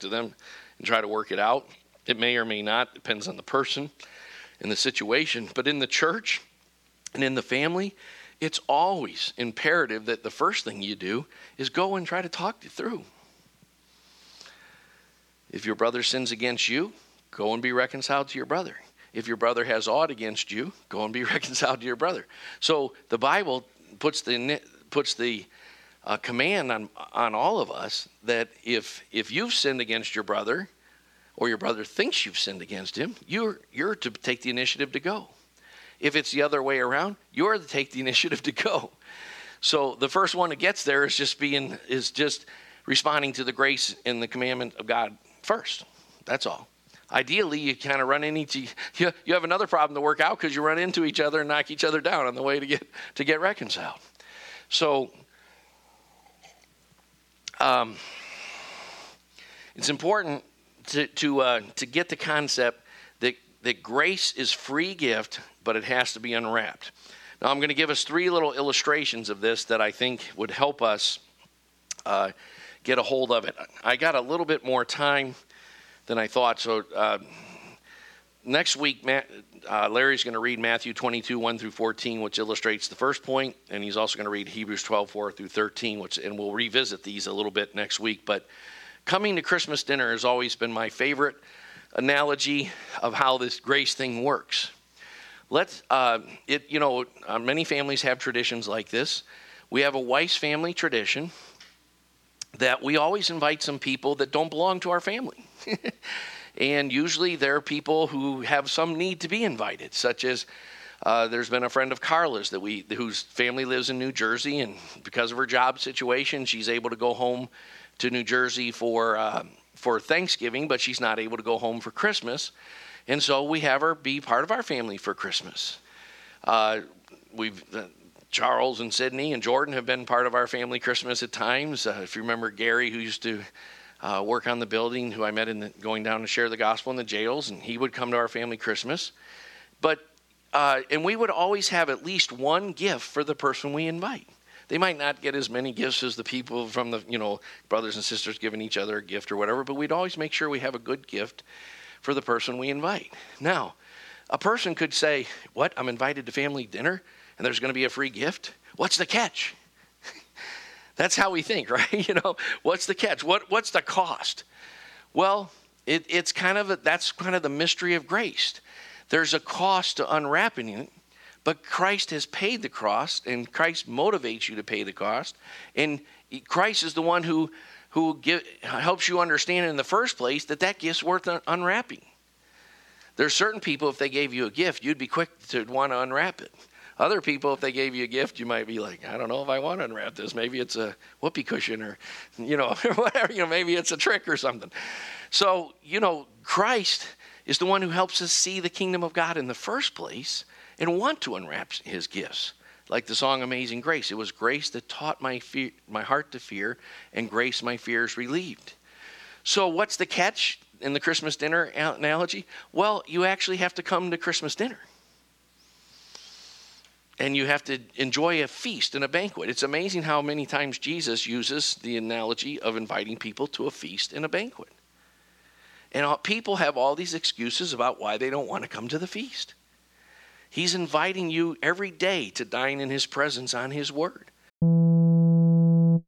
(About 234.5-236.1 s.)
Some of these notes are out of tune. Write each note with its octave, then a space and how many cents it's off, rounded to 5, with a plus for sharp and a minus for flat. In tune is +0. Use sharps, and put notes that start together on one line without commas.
E3 +15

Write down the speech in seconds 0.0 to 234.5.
to them and try to work it out. It may or may not, depends on the person and the situation. But in the church and in the family, it's always imperative that the first thing you do is go and try to talk it through. If your brother sins against you, go and be reconciled to your brother. If your brother has aught against you, go and be reconciled to your brother. So the Bible puts the puts the uh, command on on all of us that if if you've sinned against your brother, or your brother thinks you've sinned against him, you're you're to take the initiative to go. If it's the other way around, you're to take the initiative to go. So the first one that gets there is just being is just responding to the grace and the commandment of God first. That's all. Ideally, you kind of run into you, you have another problem to work out because you run into each other and knock each other down on the way to get to get reconciled. So um, it's important to to uh, to get the concept that that grace is free gift, but it has to be unwrapped. Now, I'm going to give us three little illustrations of this that I think would help us uh, get a hold of it. I got a little bit more time than I thought, so uh, next week, Matt, uh, Larry's going to read Matthew 22, 1 through 14, which illustrates the first point, and he's also going to read Hebrews 12, 4 through 13, which, and we'll revisit these a little bit next week. But coming to Christmas dinner has always been my favorite analogy of how this grace thing works. Let's, uh, it, you know, uh, many families have traditions like this. We have a Weiss family tradition that we always invite some people that don't belong to our family. and usually they're people who have some need to be invited, such as uh, there's been a friend of Carla's that we whose family lives in New Jersey, and because of her job situation, she's able to go home to New Jersey for uh, for Thanksgiving, but she's not able to go home for Christmas. And so we have her be part of our family for Christmas. Uh, we've uh, Charles and Sydney and Jordan have been part of our family Christmas at times. Uh, if you remember Gary, who used to uh, work on the building, who I met in the, going down to share the gospel in the jails, and he would come to our family Christmas. But uh, and we would always have at least one gift for the person we invite. They might not get as many gifts as the people from the you know brothers and sisters giving each other a gift or whatever, but we'd always make sure we have a good gift for the person we invite. Now, a person could say, What? I'm invited to family dinner and there's going to be a free gift? What's the catch? That's how we think, right? You know, what's the catch? What, what's the cost? Well, it, it's kind of a, that's kind of the mystery of grace. There's a cost to unwrapping it, but Christ has paid the cost, and Christ motivates you to pay the cost. And Christ is the one who who give, helps you understand in the first place that that gift's worth unwrapping. There's certain people, if they gave you a gift, you'd be quick to want to unwrap it. Other people, if they gave you a gift, you might be like, I don't know if I want to unwrap this. Maybe it's a whoopee cushion or, you know, whatever. You know, maybe it's a trick or something. So, you know, Christ is the one who helps us see the kingdom of God in the first place and want to unwrap his gifts like the song Amazing Grace. It was grace that taught my, fear, my heart to fear, and grace my fears relieved. So, what's the catch in the Christmas dinner analogy? Well, you actually have to come to Christmas dinner. And you have to enjoy a feast and a banquet. It's amazing how many times Jesus uses the analogy of inviting people to a feast and a banquet. And people have all these excuses about why they don't want to come to the feast. He's inviting you every day to dine in His presence on His Word.